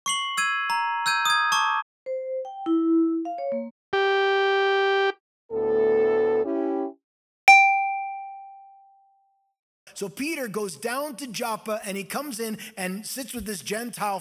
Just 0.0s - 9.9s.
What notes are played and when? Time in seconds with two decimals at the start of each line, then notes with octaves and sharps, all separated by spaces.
0.06 C#6 C7 F#7
0.37 E6 G#6 D#7
0.70 A#5
1.06 E6 G6 G#6 D#7
1.25 D#6 G#6
1.52 A5 C#6 D6
2.06 C5
2.45 G5
2.66 E4
3.25 F5
3.38 C#5
3.52 A#3
3.93 G4
5.52 D2 A2 B3 A4
6.44 C#4 E4 G4
7.48 G5 D7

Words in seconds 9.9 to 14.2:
So Peter goes down to Joppa and he comes in and sits with this Gentile